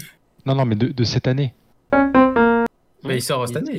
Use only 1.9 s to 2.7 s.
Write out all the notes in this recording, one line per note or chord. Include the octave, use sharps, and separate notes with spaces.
C#4
C4
A#3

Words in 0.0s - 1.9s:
Non, non, mais de, de cette année.